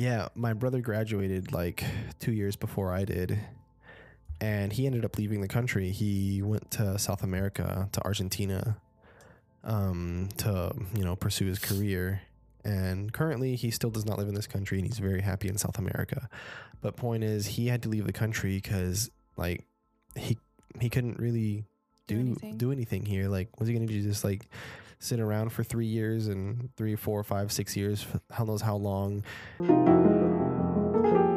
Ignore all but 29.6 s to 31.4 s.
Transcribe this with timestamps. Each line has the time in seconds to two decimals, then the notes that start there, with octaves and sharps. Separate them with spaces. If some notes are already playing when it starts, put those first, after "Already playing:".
Already playing: F3
29.69 C3 D#4 F4
29.86 F2 E4 F#4
30.05 G#3
30.22 F3
30.40 C3
30.58 F2
30.76 G#3
30.94 A#3 A4
31.04 G#4
31.11 F3 G4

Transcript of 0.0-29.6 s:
Yeah, my brother graduated like two years before I did. And he ended up leaving the country. He went to South America, to Argentina, um, to, you know, pursue his career. And currently he still does not live in this country and he's very happy in South America. But point is he had to leave the country because like he he couldn't really Do do anything. do anything here. Like, was he gonna do just like sit around for three years and three, four, five, six years? Hell knows how long